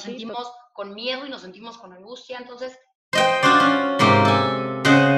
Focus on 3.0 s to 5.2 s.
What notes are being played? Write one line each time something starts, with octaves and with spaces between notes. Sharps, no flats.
C5 D#5 G5
D4 F4 F#4 C5 D5
C#4
G#2 C3 A#3 G4
A4 G#5
C#3 G#4 C5 D#5 F#5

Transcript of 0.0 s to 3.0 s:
sentimos con miedo y nos sentimos con angustia. Entonces,